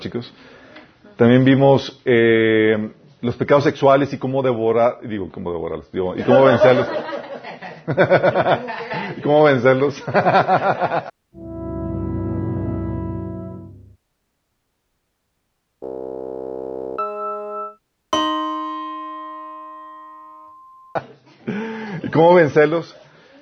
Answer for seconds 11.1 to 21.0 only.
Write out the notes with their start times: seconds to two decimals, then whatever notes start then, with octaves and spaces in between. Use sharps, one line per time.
11.35 C#2 G2 B2 F#3 E4
15.82 C2
16.98 G#3 E6
18.13 D#4 C6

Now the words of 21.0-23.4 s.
y cómo vencerlos.